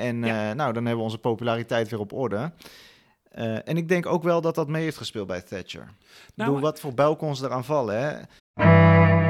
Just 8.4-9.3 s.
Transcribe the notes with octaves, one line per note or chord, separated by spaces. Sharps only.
G2 E3